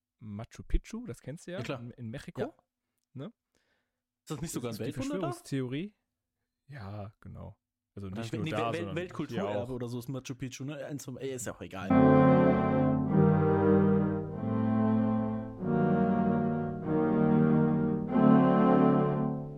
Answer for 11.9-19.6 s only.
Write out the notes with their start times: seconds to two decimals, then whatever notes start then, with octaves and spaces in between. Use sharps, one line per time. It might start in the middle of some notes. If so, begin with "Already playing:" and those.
Already playing: F#2 D3 A3 C4
13.07 G2 D#3 G3
14.31 A2 A3 C4
15.58 G2 D#3 F#3 A#3
16.83 F#2 D#3 G3 A#3
18.09 D3 F#3 A3 C4